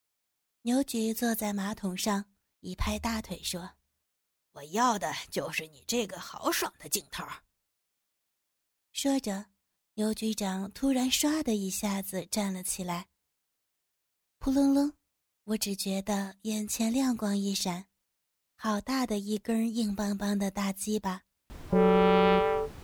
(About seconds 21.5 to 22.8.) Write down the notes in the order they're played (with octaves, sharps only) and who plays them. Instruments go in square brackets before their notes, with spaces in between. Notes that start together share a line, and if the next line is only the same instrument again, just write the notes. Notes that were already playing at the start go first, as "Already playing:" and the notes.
[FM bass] F#3 [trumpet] G3 [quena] A4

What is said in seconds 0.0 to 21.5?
牛局坐在马桶上，一拍大腿说：“我要的就是你这个豪爽的劲头。”说着，牛局长突然唰的一下子站了起来。扑棱棱，我只觉得眼前亮光一闪，好大的一根硬邦邦的大鸡巴，